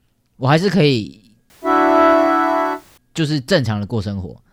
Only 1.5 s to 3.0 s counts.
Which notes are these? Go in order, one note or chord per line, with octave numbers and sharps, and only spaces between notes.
D4 E4 F#4 E5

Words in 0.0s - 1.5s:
我还是可以